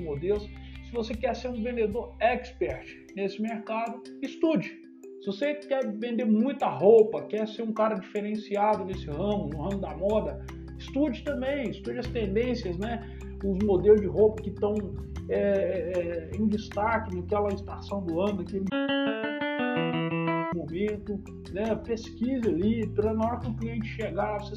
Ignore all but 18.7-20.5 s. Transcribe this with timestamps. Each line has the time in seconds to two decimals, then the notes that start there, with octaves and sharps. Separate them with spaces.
18.72 C#4
18.89 C#4
19.07 A3
19.23 D4
19.41 D4
19.59 B3
19.76 E3
19.93 E3
20.11 E3
20.27 E4